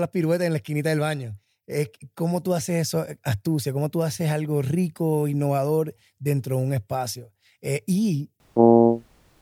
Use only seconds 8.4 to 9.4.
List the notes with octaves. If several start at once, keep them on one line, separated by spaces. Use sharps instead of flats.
A#2